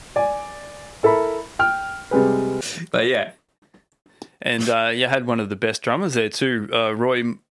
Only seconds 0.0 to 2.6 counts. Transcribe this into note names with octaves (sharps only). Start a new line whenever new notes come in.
D5 G#5
E4 A4 A#4 B5
G5 F6
C3 G3 G#3 G#4 B4